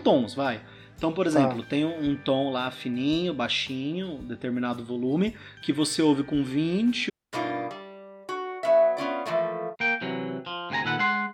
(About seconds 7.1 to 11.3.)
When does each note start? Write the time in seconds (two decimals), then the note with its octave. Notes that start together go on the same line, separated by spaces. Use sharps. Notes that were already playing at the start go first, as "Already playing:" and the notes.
7.33 G2 B2 A#3 D4 D#4 F4
7.71 G3
8.29 F#4
8.63 F#3 B3 E5
8.97 B3 C#4 F4 D5
9.26 E3 F3 A3 A#3
9.80 A#3 G5
10.01 C3 E3 F#3
10.46 F3
10.70 D2 C3 F#4 G#5 A#5
10.85 A#2 D#3 A4 B4 F#5
10.99 G#3 F#5 C6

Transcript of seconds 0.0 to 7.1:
tons, vai. Então, por exemplo, tem um, um tom lá fininho, baixinho, determinado volume, que você ouve com 20,